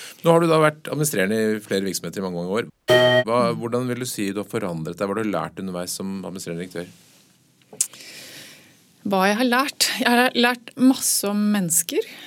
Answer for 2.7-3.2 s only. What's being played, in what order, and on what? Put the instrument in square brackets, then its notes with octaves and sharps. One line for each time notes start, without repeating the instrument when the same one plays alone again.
[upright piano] B2 [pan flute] D#5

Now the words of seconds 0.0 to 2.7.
Nå har du da vært administrerende i flere virksomheter i mange år.